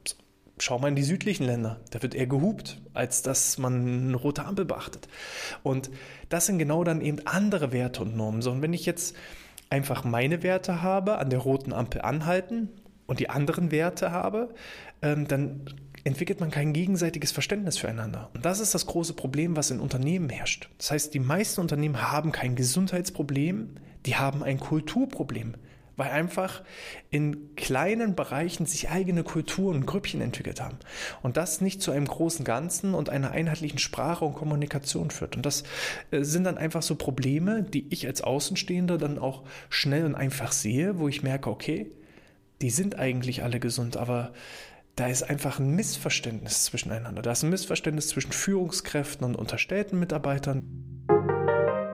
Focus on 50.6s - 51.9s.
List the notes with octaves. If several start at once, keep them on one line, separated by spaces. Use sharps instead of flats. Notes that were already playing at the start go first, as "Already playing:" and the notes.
Already playing: D2 C3 F3
G2 D3 F3 F4 G#4
G4 A#4
A#4 D5
G3 C5 D#5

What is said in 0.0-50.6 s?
So. Schau mal in die südlichen Länder, da wird eher gehupt, als dass man eine rote Ampel beachtet. Und das sind genau dann eben andere Werte und Normen. So, und wenn ich jetzt einfach meine Werte habe, an der roten Ampel anhalten und die anderen Werte habe, ähm, dann entwickelt man kein gegenseitiges Verständnis füreinander. Und das ist das große Problem, was in Unternehmen herrscht. Das heißt, die meisten Unternehmen haben kein Gesundheitsproblem, die haben ein Kulturproblem weil einfach in kleinen Bereichen sich eigene Kulturen und Grüppchen entwickelt haben. Und das nicht zu einem großen Ganzen und einer einheitlichen Sprache und Kommunikation führt. Und das äh, sind dann einfach so Probleme, die ich als Außenstehender dann auch schnell und einfach sehe, wo ich merke, okay, die sind eigentlich alle gesund, aber da ist einfach ein Missverständnis zwischeneinander. Da ist ein Missverständnis zwischen Führungskräften und unterstellten Mitarbeitern.